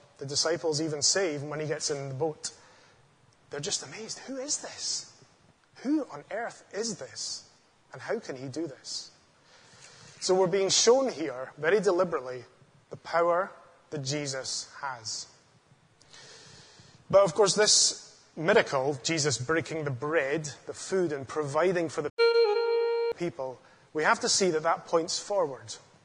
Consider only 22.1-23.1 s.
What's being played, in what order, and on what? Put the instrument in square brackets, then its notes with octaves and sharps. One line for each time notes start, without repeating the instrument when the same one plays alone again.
[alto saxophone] A#4
A#4
G#4
A#4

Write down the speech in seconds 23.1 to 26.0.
people, we have to see that that points forward